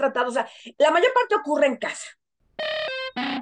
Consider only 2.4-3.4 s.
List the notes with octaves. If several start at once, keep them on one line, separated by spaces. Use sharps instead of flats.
D5 D#5
C5
B3 C#4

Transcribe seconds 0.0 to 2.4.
tratado, o sea, la mayor parte ocurre en casa.